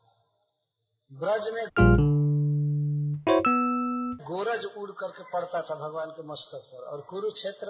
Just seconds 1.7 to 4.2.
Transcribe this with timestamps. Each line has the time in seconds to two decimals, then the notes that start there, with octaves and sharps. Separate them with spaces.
1.77 A#1 A#2 G3 F4 G#4 F6
1.98 D3
3.27 E4 F#4 C5 C#5
3.45 B3 E6